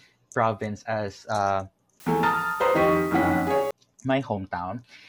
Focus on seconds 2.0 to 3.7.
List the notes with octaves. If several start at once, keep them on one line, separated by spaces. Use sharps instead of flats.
E2 A3
A5 A#5 D#6 F6 A6
B4 C5 A#5 D#6
F1 D#3 G4 D#5 C#6 B6
F#1 F2 D#3 C#4 F#5 B6
G#4 C#5